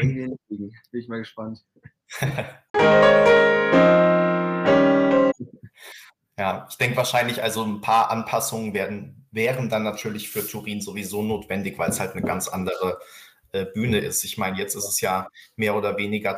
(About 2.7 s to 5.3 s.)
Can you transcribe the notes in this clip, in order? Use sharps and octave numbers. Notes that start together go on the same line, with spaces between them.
G#4
D#3 G#3 D#4 A#4
C5
C#5
A#4
F3 C4 D#4
D#3 G3 C#4
C5